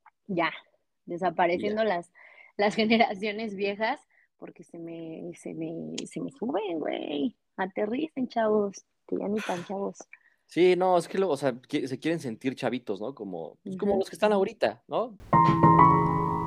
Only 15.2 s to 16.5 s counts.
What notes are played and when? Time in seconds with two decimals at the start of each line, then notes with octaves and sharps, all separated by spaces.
15.33 E3 A#5 C6
15.48 E3
15.63 E3 A#5 C6
15.78 C#3 B5 C#6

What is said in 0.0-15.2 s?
ya, desapareciendo las, las generaciones viejas, porque se me, se me, se me suben, güey. Aterricen, chavos, que ya ni tan chavos. Sí, no, es que luego, o sea, se quieren sentir chavitos, ¿no? Como, pues, como los que están ahorita, ¿no?